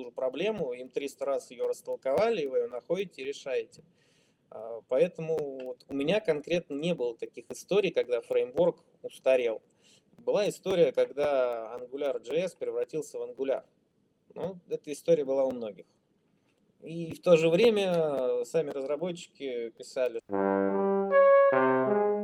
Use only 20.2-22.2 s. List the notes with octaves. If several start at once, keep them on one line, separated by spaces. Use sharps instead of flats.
G2
G3
C#5
C3
G#3